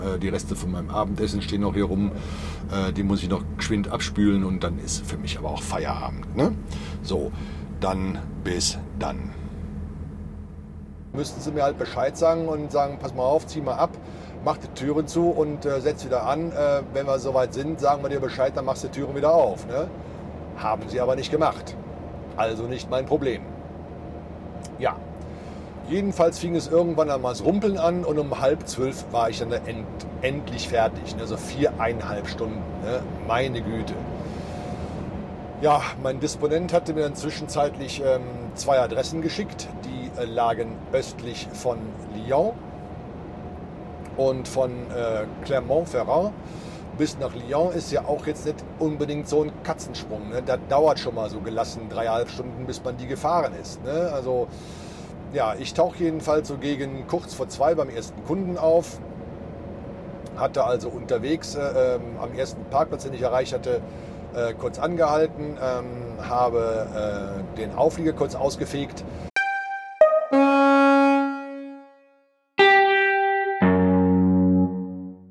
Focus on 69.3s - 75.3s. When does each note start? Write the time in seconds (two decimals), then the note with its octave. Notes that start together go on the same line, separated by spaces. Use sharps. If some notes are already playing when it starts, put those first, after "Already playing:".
69.36 G5
70.01 D#5
70.33 C#4
72.59 G4
73.62 F#2